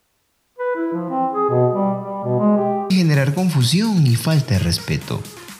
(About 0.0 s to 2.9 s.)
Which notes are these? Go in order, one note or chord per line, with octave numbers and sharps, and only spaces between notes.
B4
E4
F3
C4
G#4
B2
G3
G3
B2
G#3
G4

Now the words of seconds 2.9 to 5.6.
generar confusión y falta de respeto.